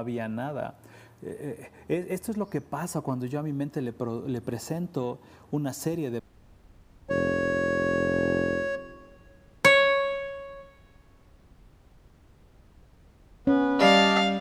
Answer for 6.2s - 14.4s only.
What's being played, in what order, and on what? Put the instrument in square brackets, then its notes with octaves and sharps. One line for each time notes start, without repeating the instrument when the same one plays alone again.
[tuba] F1 [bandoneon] C#5
[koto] C#5
[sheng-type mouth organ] B3 B4 [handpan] C#4
[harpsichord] G3 [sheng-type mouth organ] D5 D#5 A5 [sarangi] F5